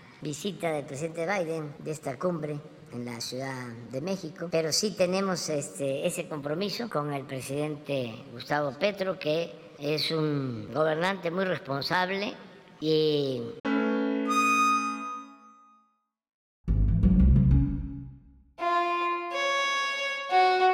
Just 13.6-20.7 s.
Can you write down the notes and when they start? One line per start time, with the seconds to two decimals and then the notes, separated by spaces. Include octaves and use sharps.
13.65 A3 C#4 B4
14.28 D#6
16.68 G#1
16.88 E3
17.03 F#3 G#3
17.19 C2
17.36 D2
17.51 C#4
18.60 F4
19.32 C#5
20.31 F#4